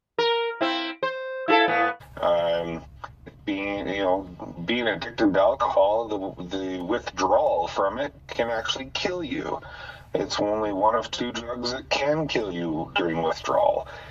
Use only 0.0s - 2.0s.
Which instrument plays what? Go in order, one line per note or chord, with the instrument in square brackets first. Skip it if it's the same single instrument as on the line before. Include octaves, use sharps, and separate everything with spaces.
[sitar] A#4
C4 E4
C5
E4 F4 A4
A2 B3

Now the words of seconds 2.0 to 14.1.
Um, being you know being addicted to alcohol, the the withdrawal from it can actually kill you. It's only one of two drugs that can kill you during withdrawal.